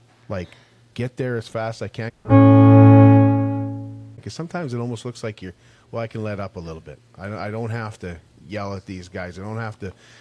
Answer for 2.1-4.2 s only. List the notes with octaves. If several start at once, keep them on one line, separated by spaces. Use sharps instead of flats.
A2 C#4